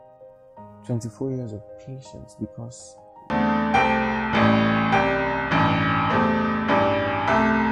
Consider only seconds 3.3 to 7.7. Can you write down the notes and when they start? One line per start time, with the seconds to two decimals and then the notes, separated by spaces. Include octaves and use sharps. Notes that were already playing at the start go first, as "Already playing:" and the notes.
Already playing: E2 D3 A3 C4 A5
3.74 C2 C3 A3 C4 G5
4.33 A1 A2 E3 G3
4.92 C2 C3 G3 G5
5.51 A1 G2 E3
6.10 E2 C3 A3 C4
6.68 A1 G2 E3 G3
7.27 C2 C3 A3 E5